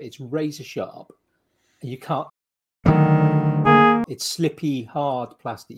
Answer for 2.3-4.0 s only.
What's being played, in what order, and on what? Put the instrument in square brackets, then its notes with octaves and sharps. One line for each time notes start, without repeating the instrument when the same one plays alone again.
[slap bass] D3 F#3 A3 [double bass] D#3
[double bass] A#3 [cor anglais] G#4